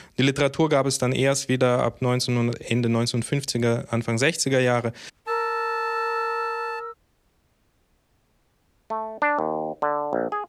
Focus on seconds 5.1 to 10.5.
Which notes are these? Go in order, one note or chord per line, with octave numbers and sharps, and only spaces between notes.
A#4 A5 E6
A3
D4
D#2
D3
A#1
G#4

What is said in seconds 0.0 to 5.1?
Die Literatur gab es dann erst wieder ab 1900, Ende 1950er, Anfang 60er Jahre,